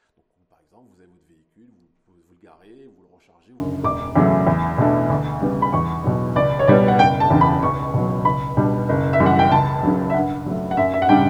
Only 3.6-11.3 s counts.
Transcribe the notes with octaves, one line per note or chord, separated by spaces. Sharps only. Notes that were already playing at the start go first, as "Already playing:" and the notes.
Already playing: F#1 F#2 D3
E1 D6
E2 C#3 F#3 A3
E2
B2 A3 D4
D2
C#3 G3 B3
B5
E2 C#6
B2 F#3
C#2 D5
C#5
B2 G3 B3 D5
F#5
F#1 G5
A5
E2 C#3
B5
C#2 C#6
B2 F#3
C#2 B5
B2 G3 D4
F#1
E5
F#2 E3 G3
F#5
G5
C#2 A5
C#3 F#3
E5
G2 F#5
F#3 A3
F#5
F#2 E5
E5
F#5
C#3 G3 D4 G5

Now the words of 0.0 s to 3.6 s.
Donc, par exemple, vous avez votre véhicule, vous, vous, le garez, vous le rechargez, vous